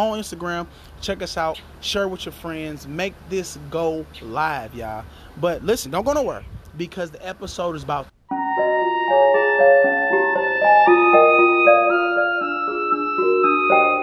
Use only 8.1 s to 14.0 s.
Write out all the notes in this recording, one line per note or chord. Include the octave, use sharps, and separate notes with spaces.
C#4 A#5
F#4 B4 D#5
F4
G#4 C#5 F5 G#5
G#4 A5
C#5 F5
C#4
E4 G4
C5 A5
D#5 G#5
F4 D#6
A#4 D#5 G5
F4
A4 D5 F5
F4 F6
A4 D5 F5
D4 E6
F4 G#4
D4 E6
F#4 A#4
D4 D#6
G4 C5 D#5 G5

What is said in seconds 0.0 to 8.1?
on Instagram, check us out, share with your friends, make this go live, y'all. But listen, don't go nowhere because the episode is about